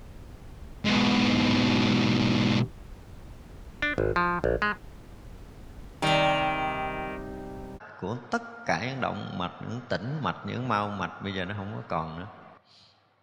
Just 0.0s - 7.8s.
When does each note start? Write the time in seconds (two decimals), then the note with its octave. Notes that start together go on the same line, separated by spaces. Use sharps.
0.85 G#2 B2
3.82 D4
3.98 G#1
4.16 F3
4.44 A#1
4.62 G#3
6.02 C3 D#3 G3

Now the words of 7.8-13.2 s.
của tất cả những động mạch, những tĩnh mạch, những mau mạch bây giờ nó không có còn nữa.